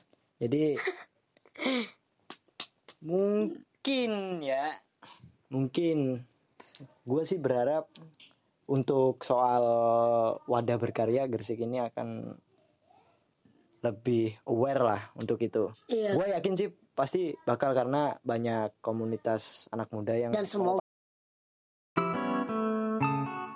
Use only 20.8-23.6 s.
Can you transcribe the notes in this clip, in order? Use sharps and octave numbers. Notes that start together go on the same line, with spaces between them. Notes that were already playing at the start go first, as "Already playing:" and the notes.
F3 E4 G4 E6
G3 B3 C#4 E4 C#5
A3
C#3 A5 D#6
F#4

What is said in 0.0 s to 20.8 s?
Jadi mungkin ya mungkin gue sih berharap untuk soal wadah berkarya Gresik ini akan lebih aware lah untuk itu. Iya. Gue yakin sih pasti bakal karena banyak komunitas anak muda yang Dan semoga.